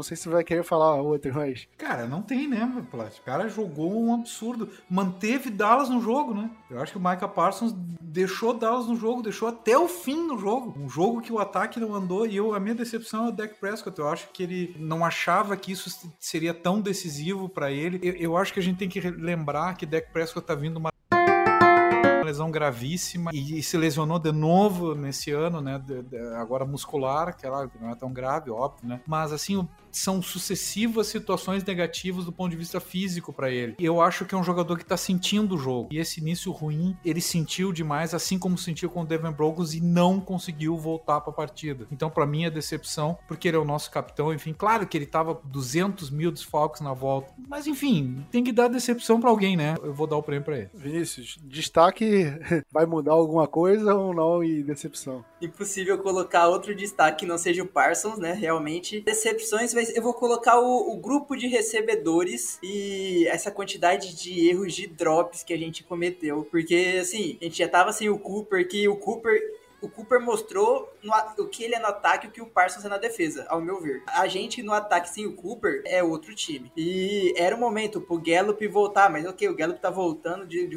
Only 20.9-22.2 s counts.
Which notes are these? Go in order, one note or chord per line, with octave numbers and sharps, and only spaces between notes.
F4
G4
A4
F4
B4
A#3
C#4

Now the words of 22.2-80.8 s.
lesão gravíssima e, e se lesionou de novo nesse ano, né? De, de, agora muscular, que ela não é tão grave, óbvio, né? Mas assim, são sucessivas situações negativas do ponto de vista físico para ele. E eu acho que é um jogador que tá sentindo o jogo. E esse início ruim, ele sentiu demais, assim como sentiu com o Devin Broncos e não conseguiu voltar para a partida. Então, para mim, é decepção, porque ele é o nosso capitão. Enfim, claro que ele tava 200 mil desfalques na volta. Mas, enfim, tem que dar decepção para alguém, né? Eu vou dar o prêmio para ele. Vinícius, destaque vai mudar alguma coisa ou não e decepção? Impossível colocar outro destaque que não seja o Parsons, né? Realmente, decepções vai eu vou colocar o, o, grupo de recebedores e essa quantidade de erros de drops que a gente cometeu. Porque, assim, a gente já tava sem o Cooper, que o Cooper o Cooper mostrou no, o que ele é no ataque e o que o Parsons é na defesa, ao meu ver. A gente no ataque sem o Cooper é outro time. E era o momento pro Gallup voltar, mas ok, o Gallup tá voltando de, de